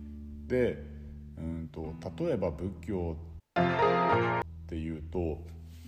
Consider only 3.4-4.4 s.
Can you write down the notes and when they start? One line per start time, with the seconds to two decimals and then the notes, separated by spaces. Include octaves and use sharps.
3.56 F2 C3 F3 F4
3.79 A#4
3.82 G#4
4.09 A#2 F3 A#4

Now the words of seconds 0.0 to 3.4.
で、うんと、例えば仏教